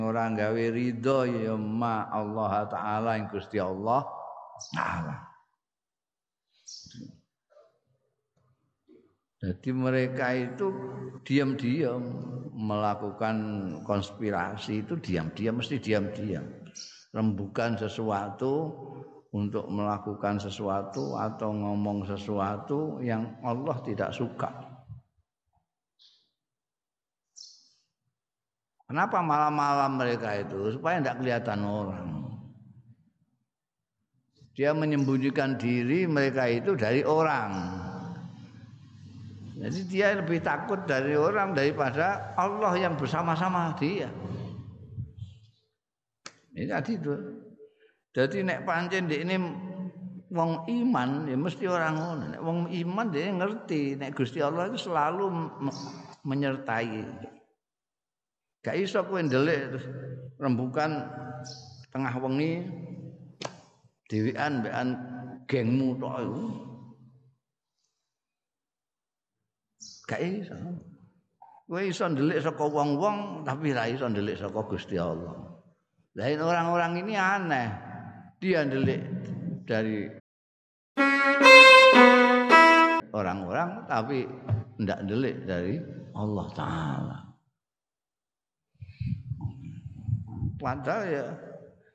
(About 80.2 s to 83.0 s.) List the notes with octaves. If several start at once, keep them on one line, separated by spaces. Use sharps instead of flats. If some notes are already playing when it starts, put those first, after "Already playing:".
C#4
C5
B3
E4